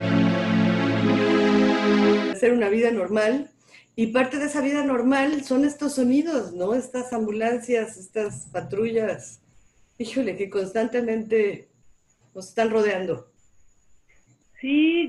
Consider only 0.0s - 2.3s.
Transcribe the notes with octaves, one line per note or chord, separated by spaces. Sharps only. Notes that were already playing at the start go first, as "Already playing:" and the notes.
Already playing: A2 F3 A3 C#4
G#3 C4 E4 G#4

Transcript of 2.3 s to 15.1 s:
hacer una vida normal. Y parte de esa vida normal son estos sonidos, ¿no? Estas ambulancias, estas patrullas, híjole, que constantemente nos están rodeando. Sí,